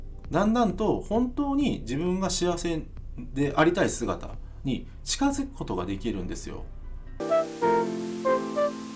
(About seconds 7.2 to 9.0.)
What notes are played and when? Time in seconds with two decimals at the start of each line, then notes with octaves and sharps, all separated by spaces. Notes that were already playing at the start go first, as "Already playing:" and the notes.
Already playing: E3 A#3 D4 G4 D5
7.31 E5
7.62 C3 F3 A3 E4 A#4
8.25 E3 A3 C4 G4 C5
8.57 D5